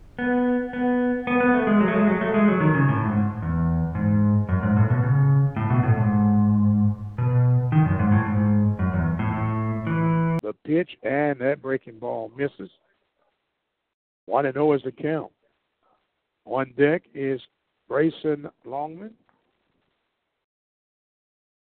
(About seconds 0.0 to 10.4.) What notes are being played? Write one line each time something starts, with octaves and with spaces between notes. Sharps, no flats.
B3
B3
B3
B3
A3
G#3
F#3
A3
G#3
F#3
A3
G#3
F#3
D#3
C#3
A2
G#2
E2
G#2
F#2
G#2
A2
B2
C#3
A2
B2
A2
G#2
B2
D#3
F#2
G#2
A2
G#2
F#2
E2
A2
A2
E3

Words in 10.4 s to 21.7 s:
The pitch and that breaking ball misses. 1 and 0 is the count. On deck is Grayson Longman.